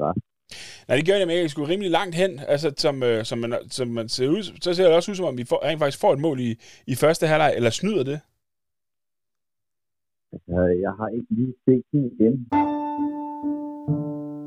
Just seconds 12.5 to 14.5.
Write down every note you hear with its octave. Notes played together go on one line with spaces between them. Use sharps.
D4 A5
D4
D4
D3